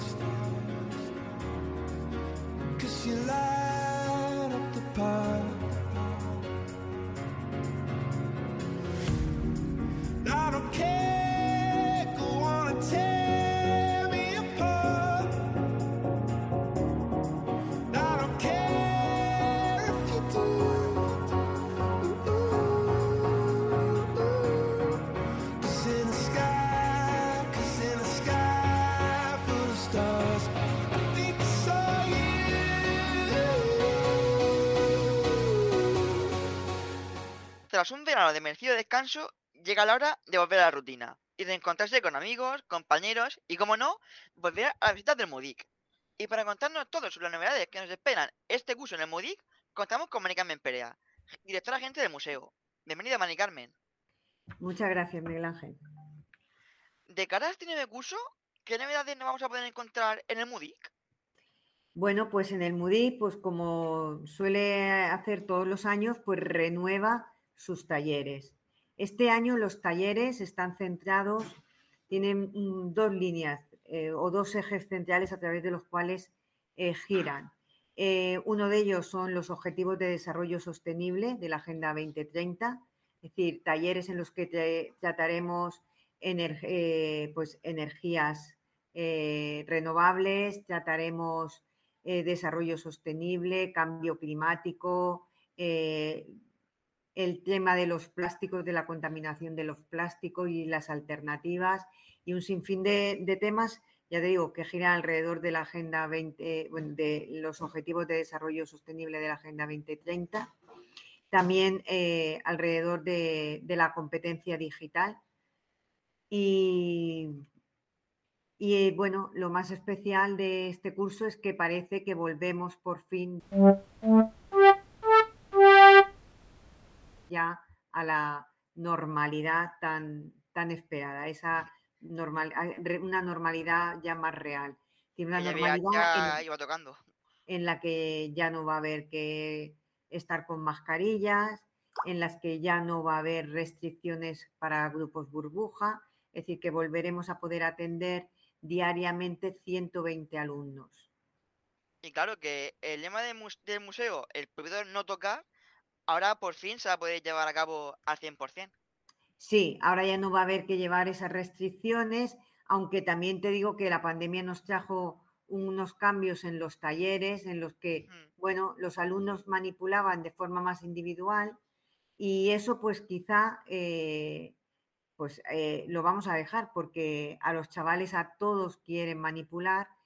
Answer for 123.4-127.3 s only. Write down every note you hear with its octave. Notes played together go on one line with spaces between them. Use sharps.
G3
A3
G4
A4
G4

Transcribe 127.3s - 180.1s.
ya a la normalidad tan, tan esperada, esa normal, a- re- una normalidad ya más real. Decir, una normalidad ya en, iba tocando. en la que ya no va a haber que estar con mascarillas, en las que ya no va a haber restricciones para grupos burbuja, es decir, que volveremos a poder atender diariamente 120 alumnos. Y claro que el lema del, mus- del museo, el prohibidor no tocar, ahora por fin se va a poder llevar a cabo al 100%. Sí, ahora ya no va a haber que llevar esas restricciones, aunque también te digo que la pandemia nos trajo unos cambios en los talleres, en los que, bueno, los alumnos manipulaban de forma más individual y eso pues quizá eh, pues eh, lo vamos a dejar porque a los chavales a todos quieren manipular,